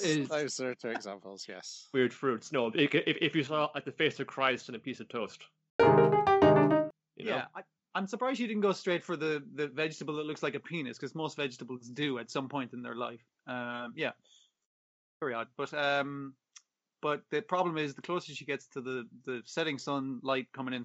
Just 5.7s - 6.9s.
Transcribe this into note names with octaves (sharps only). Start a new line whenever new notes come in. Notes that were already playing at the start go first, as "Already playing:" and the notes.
A#4
C3 D#3 G#3 G#4
A#4
G#4
G4
C3 D#3 G#3 D#4
D4
D#4